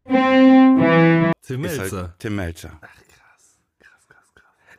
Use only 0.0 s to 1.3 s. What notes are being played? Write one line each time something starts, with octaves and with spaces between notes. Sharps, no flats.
C4
E3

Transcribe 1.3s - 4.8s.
Tim ist Melzer. halt Tim Melzer. Ach, krass. Krass, krass, krass.